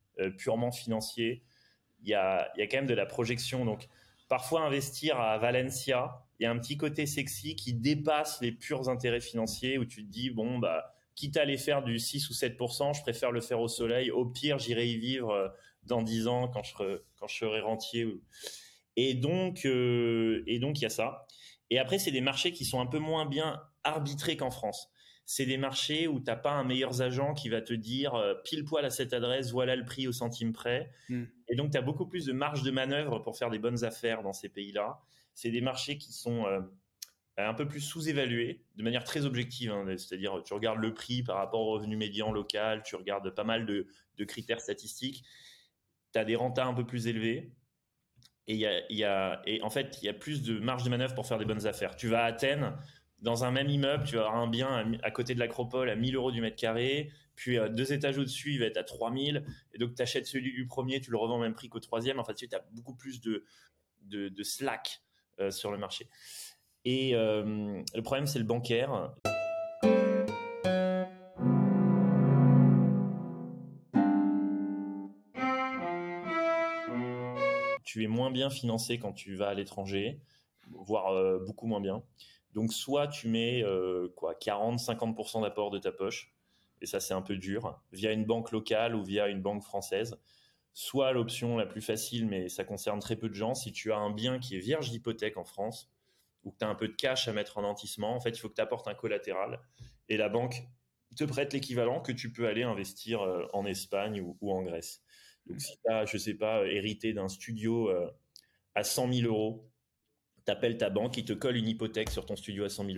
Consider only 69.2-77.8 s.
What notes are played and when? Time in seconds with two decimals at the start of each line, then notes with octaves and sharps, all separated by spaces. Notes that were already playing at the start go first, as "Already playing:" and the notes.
69.25 E5
69.83 G3 A3 C4
70.28 A#4
70.64 F#3
71.39 C#3 E3 F3 G3 B3
73.93 G3 G#3 C4 D4 D#5 F5
75.37 C4
75.82 F3
76.26 E4
76.92 B2
77.38 C#5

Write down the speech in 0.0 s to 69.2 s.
euh, purement financier. Il y a, y a quand même de la projection. Donc, parfois, investir à Valencia, il y a un petit côté sexy qui dépasse les purs intérêts financiers où tu te dis, bon, bah, quitte à aller faire du 6 ou 7%, je préfère le faire au soleil. Au pire, j'irai y vivre euh, dans 10 ans quand je, serai rentier. Et donc, et donc, il y a ça. Et après, c'est des marchés qui sont un peu moins bien arbitrés qu'en France. C'est des marchés où tu n'as pas un meilleur agent qui va te dire euh, pile poil à cette adresse, voilà le prix au centime près. Hmm. Et donc, tu as beaucoup plus de marge de manœuvre pour faire des bonnes affaires dans ces pays-là. C'est des marchés qui sont euh, un peu plus sous-évalués de manière très objective. Hein. C'est-à-dire, tu regardes le prix par rapport au revenu médian local, tu regardes pas mal de, de critères statistiques. Tu as des rentas un peu plus élevés. Et, en fait, il y a plus de marge de manœuvre pour faire des bonnes affaires. Tu vas à Athènes, dans un même immeuble, tu vas avoir un bien à, côté de l'acropole à 1000 euros du mètre carré, puis à deux étages au-dessus, il va être à 3000, et donc tu achètes celui du premier, tu le revends au même prix qu'au troisième. En fait, tu as beaucoup plus de, slack euh, sur le marché. Et euh, le problème, c'est le bancaire.